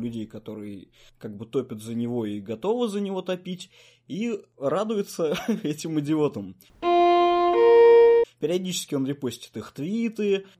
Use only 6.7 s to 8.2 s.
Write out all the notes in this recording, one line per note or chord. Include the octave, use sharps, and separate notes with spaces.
F4
A#4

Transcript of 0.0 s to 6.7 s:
людей, которые как бы топят за него и готовы за него топить, и радуется этим идиотам.